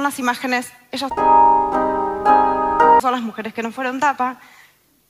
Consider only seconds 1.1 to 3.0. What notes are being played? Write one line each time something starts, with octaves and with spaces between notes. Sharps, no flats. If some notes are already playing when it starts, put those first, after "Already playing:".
A#5
G3 C4 D#4 G#4 G#5
G3 C4 D#4
G3 C4 D#4 G#4 G#5
G3 C4 D#4 A#4 A#5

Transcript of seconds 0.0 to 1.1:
las imágenes, ellas